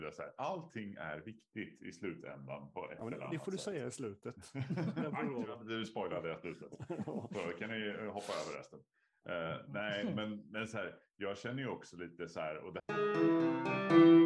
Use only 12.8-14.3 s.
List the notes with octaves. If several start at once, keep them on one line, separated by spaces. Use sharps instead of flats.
G#3
E3
C3
G3
E3